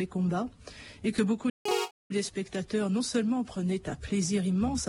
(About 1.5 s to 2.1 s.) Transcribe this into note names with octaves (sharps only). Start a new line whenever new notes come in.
F#4 G#4 A#4